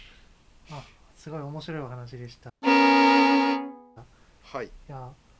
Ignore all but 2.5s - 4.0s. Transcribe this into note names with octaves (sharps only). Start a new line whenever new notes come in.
B3 C#4 G#4 A#4